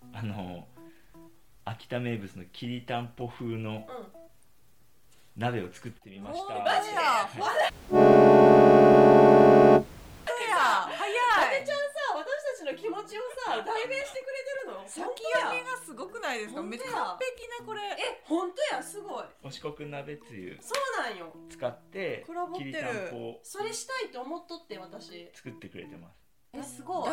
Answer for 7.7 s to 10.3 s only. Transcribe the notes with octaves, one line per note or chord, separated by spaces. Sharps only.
C#3 G#3 A3 D4 F#4